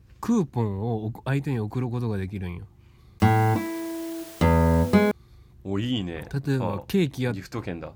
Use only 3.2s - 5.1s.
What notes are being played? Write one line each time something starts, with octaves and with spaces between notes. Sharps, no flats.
A2
E4
E2
G#3